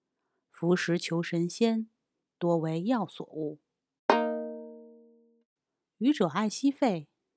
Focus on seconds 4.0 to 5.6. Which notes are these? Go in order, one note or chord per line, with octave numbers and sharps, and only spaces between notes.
A#3 D#4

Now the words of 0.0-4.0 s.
服食求神仙，多为药所误；